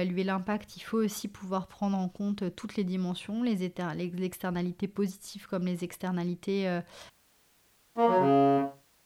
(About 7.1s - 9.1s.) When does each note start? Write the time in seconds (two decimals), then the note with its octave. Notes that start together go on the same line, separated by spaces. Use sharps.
7.97 A#3
8.08 F#3
8.19 C#3